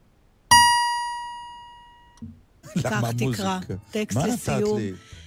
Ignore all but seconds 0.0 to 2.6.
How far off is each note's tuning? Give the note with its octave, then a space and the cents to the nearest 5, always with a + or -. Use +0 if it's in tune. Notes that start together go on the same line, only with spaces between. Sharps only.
A#5 +45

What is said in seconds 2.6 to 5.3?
למה תקרא. המוזיקה? טקסט מה נתת לסיום?